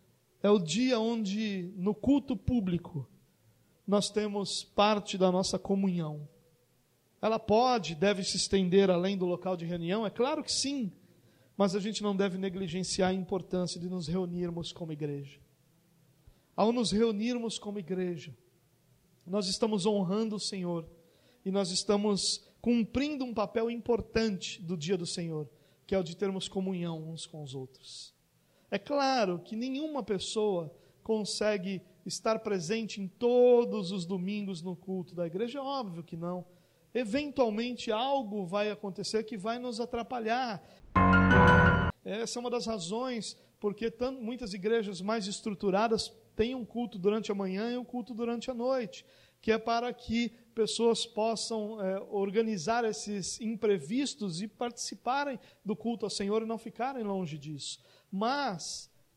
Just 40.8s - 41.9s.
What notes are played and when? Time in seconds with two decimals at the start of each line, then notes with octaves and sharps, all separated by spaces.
40.96 F#1 C6
41.13 F6
41.30 E2 B2 G3 B3 F#6
41.47 F#6
41.66 F6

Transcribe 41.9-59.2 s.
Essa é uma das razões porque tanto, muitas igrejas mais estruturadas têm um culto durante a manhã e um culto durante a noite, que é para que pessoas possam é, organizar esses imprevistos e participarem do culto ao Senhor e não ficarem longe disso. Mas